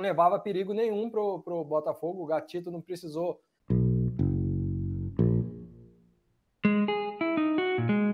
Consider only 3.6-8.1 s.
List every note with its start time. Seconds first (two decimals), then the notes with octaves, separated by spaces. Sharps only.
3.70 B1
4.19 F#1
5.19 A#1
6.65 G#3
6.88 G#4
7.21 E4
7.37 D#4
7.58 F#4
7.78 A#2
7.89 G#3